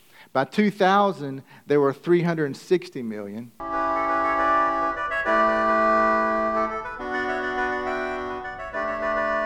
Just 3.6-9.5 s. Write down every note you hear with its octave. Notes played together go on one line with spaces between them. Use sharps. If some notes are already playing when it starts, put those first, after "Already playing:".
Already playing: C#4 E4 G4
B4
A4
B4
A4 C#5
B4 D5
B4
B4 D5
C#5 E5
A3 E4 G4 B4 D5
B4 D5
B4
A4
A4
B4
B3 D4 F#4
D5 F#5
C#5 E5
D5 F#5
B4 D5
D5 F#5
E5 G5
B4
D5 F#5
C#5 E5
A3 D4 G4 B4 D5
C#5 E5
B4 D5
B4 D5